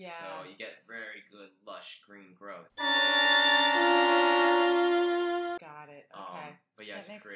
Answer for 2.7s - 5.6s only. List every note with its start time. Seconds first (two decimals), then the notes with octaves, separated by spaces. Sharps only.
2.81 C#4 D4 A#5 A6
3.78 F4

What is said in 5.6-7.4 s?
Got it. Okay. Um, but yeah, that it's makes great.